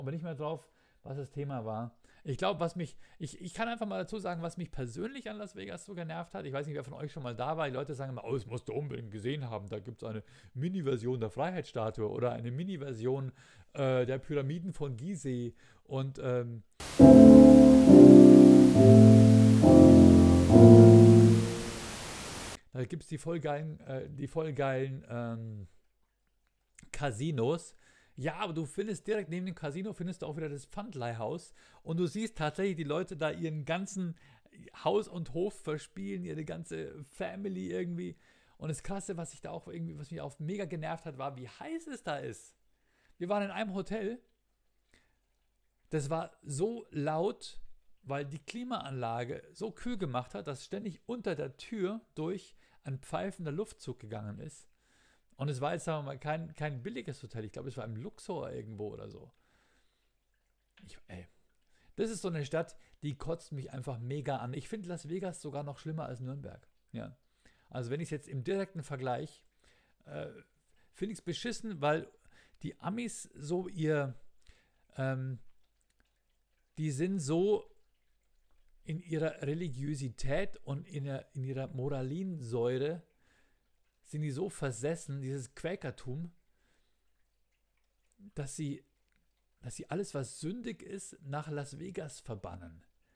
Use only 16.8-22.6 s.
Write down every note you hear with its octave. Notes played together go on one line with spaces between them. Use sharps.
D2 D3 A3 C4
C3 G3 D4 F4
A2 A3 C4 G4
F1 F2 D#3 A3
A2 F3 A#3